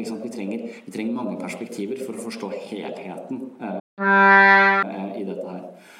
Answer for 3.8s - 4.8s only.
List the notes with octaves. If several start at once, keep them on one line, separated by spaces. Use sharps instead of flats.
G3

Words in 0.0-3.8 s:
Vi trenger, vi, trenger, mange perspektiver for å forstå helheten